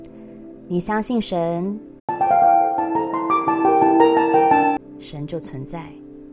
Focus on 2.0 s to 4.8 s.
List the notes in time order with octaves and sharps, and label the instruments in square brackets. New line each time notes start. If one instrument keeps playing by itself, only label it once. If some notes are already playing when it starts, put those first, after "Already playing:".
[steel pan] F4 A5
G5
C5 F5
E4 G5
A4 C5
E4 A5
A4 C5 A#5
E4 C6
G4 A#4 D6
E4 A5
G4 A#4 G5
E4 A5
A#4 A#5
E4 A5
A#4 G5
D4 A5